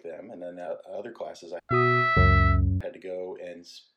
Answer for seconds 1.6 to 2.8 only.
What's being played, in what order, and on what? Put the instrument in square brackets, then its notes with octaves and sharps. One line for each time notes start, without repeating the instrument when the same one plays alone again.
[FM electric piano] B2 F#4 D#6 [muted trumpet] E5
[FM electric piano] C#2 [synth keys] F#2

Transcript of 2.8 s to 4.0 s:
had to go and